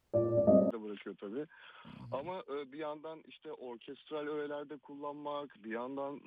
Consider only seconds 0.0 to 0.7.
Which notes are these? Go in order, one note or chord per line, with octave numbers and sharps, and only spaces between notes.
A#2 D5
D5
G3 C4 D#5